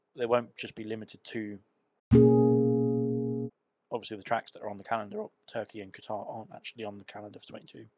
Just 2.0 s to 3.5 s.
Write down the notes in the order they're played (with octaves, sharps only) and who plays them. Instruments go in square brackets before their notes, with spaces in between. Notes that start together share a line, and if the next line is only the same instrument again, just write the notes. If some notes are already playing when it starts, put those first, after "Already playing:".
[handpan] B2 A#3 C#4 G#4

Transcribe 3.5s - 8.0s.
obviously the tracks that are on the calendar. Turkey and Qatar aren't actually on the calendar for 22.